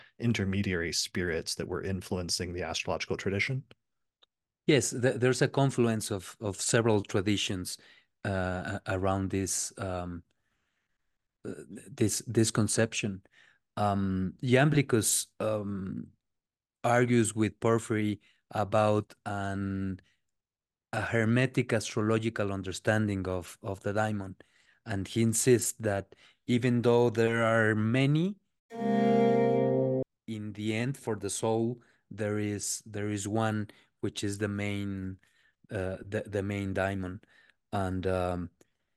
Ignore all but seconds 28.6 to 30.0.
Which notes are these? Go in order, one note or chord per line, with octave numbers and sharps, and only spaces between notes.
C3 G#3 A#3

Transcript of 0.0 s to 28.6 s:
intermediary spirits that were influencing the astrological tradition? Yes th there's a confluence of of several traditions uh, around this um, uh, this this conception. Um, Iamblichus um, argues with Porphyry about an a hermetic astrological understanding of of the daimon and he insists that even though there are many